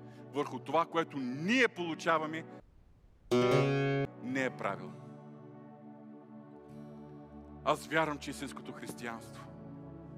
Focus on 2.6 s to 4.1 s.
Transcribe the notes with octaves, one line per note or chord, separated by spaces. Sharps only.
B2
G3
C#3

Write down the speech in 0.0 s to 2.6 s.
върху това, което ние получаваме,